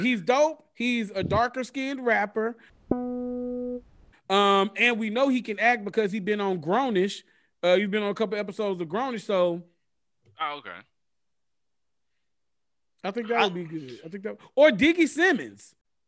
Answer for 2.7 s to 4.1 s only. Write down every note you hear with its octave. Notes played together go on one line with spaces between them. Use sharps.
B3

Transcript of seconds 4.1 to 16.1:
Um, and we know he can act because he's been on grown-ish. Uh, he's been on a couple episodes of grown-ish, so Oh, okay. I think that would be good. I think that or Diggy Simmons.